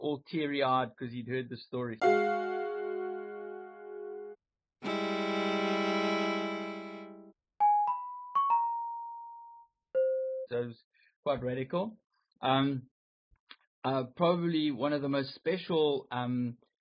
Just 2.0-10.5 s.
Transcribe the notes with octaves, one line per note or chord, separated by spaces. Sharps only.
G#3 F#4 F5
G3 G#3 E4
G#5
B5
C#6
A#5
C5